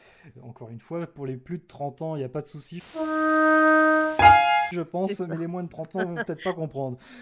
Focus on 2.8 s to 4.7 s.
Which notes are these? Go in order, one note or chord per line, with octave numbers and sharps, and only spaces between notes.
D#4
F5 G#5